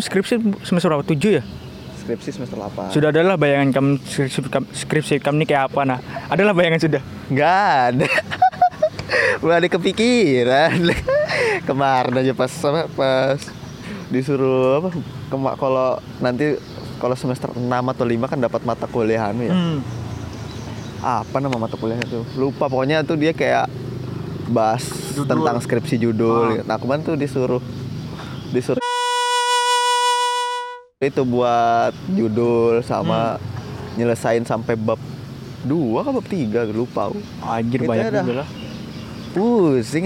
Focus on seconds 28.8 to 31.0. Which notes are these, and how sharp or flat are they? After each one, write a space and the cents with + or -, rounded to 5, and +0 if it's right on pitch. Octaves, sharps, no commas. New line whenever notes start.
B4 -15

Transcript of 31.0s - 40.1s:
itu buat judul sama nyelesain sampai bab dua kan bab tiga lupa aku. Anjir Itu banyak juga lah. pusing